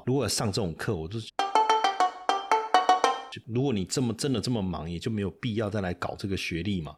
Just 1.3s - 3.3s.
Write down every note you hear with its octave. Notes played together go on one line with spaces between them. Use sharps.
G4
A4
A4
G4
F#4
G4
A4
F#4
F#4
C4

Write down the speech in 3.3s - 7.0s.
如果你这么真的这么忙，也就没有必要再来搞这个学历嘛。